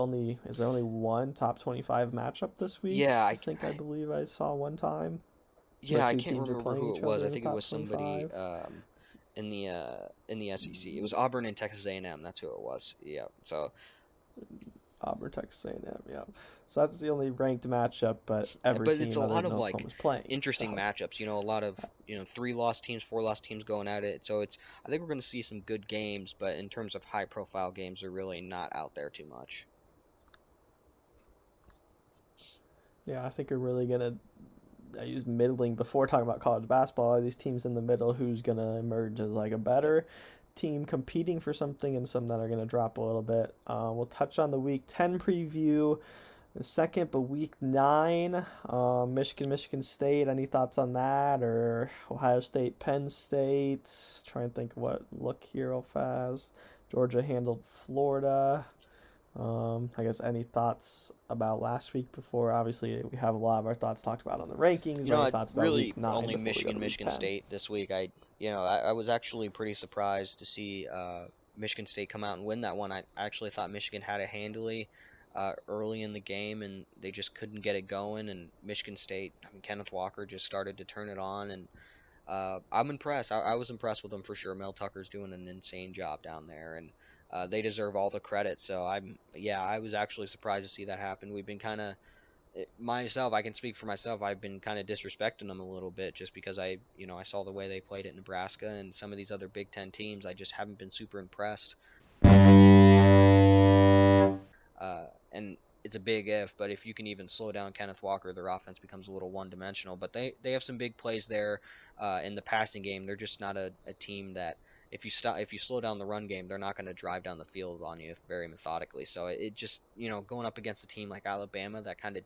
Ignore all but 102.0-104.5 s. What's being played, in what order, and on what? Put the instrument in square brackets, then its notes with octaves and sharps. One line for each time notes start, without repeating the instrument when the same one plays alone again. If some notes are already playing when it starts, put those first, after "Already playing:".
[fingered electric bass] G2 G3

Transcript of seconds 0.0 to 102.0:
only is there only one top twenty-five matchup this week? Yeah, I, I think I, I believe I saw one time. Yeah, I can't remember who it was. I think it was somebody um, in the uh, in the SEC. It was Auburn and Texas A&M. That's who it was. Yeah. So Auburn, Texas A&M. Yeah. So that's the only ranked matchup, but every but team it's a lot of like playing, interesting so. matchups. You know, a lot of you know three loss teams, four loss teams going at it. So it's I think we're going to see some good games, but in terms of high profile games, they're really not out there too much. Yeah, I think we're really gonna I use middling before talking about college basketball. These teams in the middle, who's gonna emerge as like a better team competing for something, and some that are gonna drop a little bit. Uh, we'll touch on the Week Ten preview. The second, but week nine, uh, Michigan, Michigan State. Any thoughts on that, or Ohio State, Penn State? Trying to think what look here real fast. Georgia handled Florida. Um, I guess any thoughts about last week before? Obviously, we have a lot of our thoughts talked about on the rankings. You know, thoughts really only Michigan, Michigan State this week. I, you know, I, I was actually pretty surprised to see uh, Michigan State come out and win that one. I actually thought Michigan had it handily uh, early in the game, and they just couldn't get it going. And Michigan State, I mean, Kenneth Walker just started to turn it on, and uh, I'm impressed. I, I was impressed with him for sure. Mel Tucker's doing an insane job down there, and uh, they deserve all the credit. So I'm, yeah, I was actually surprised to see that happen. We've been kind of myself. I can speak for myself. I've been kind of disrespecting them a little bit just because I, you know, I saw the way they played at Nebraska and some of these other Big Ten teams. I just haven't been super impressed.